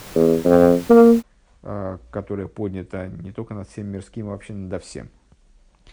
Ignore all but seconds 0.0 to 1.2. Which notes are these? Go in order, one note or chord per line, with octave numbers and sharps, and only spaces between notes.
E2
F2
A#3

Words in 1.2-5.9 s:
э, которое поднято не только над всем мирским, а вообще над всем, э,